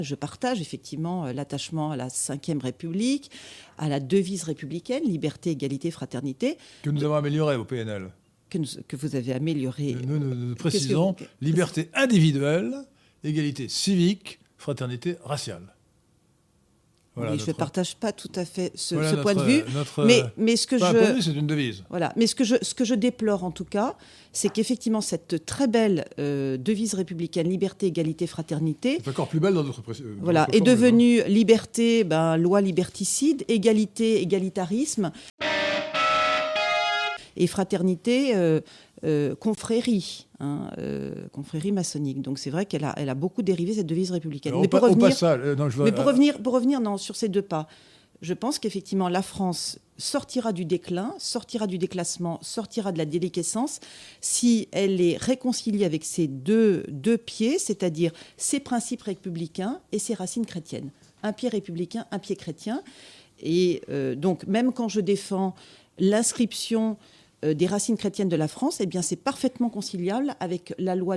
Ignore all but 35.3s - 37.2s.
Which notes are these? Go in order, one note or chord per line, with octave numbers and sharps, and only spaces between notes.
D2 G3 D#4
B3 C#4 D#5 E6
G#4 F5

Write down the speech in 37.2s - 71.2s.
et fraternité, euh, euh, confrérie. Hein, confrérie maçonnique. Donc c'est vrai qu'elle a, elle a beaucoup dérivé cette devise républicaine. mais pour revenir, mais pour revenir, pour revenir non, sur ces deux pas, je pense qu'effectivement la France sortira du déclin, sortira du déclassement, sortira de la déliquescence si elle est réconciliée avec ses deux, deux pieds, c'est-à-dire ses principes républicains et ses racines chrétiennes. Un pied républicain, un pied chrétien. Et euh, donc même quand je défends l'inscription euh, des racines chrétiennes de la France, eh bien c'est parfaitement conciliable avec la loi